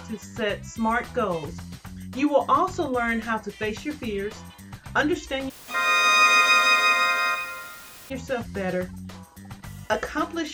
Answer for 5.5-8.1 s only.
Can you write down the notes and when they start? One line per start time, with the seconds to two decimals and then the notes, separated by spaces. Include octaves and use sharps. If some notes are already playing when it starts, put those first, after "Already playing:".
5.74 C5 D#5 F5 D#6